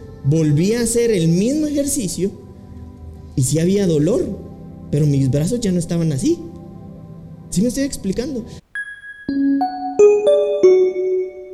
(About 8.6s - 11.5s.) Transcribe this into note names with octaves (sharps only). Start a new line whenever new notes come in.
G#6
C#4
F#5
G#4
D5
F#4